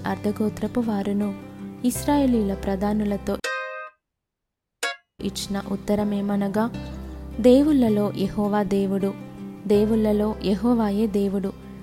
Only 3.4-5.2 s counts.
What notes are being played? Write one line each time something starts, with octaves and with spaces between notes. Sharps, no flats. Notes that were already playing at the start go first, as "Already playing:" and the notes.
C5 D#5
C#5 F5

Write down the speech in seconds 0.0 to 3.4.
అర్ధగోత్రపు వారును ఇస్రాయేలీల ప్రధానులతో